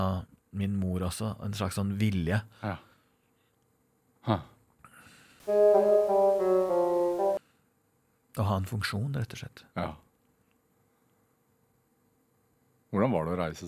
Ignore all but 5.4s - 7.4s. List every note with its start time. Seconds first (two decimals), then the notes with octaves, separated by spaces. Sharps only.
5.48 G#3
5.74 G3
5.78 G#3
6.08 G3
6.39 F#3
6.69 F3
7.18 G3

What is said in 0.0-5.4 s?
av min mor også. En slags sånn vilje. ja. Huh.